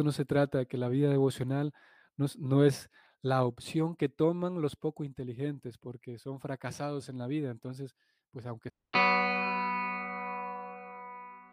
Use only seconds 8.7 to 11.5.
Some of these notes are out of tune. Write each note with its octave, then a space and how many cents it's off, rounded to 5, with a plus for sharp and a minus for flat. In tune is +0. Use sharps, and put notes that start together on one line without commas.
F#3 +40 B3 +0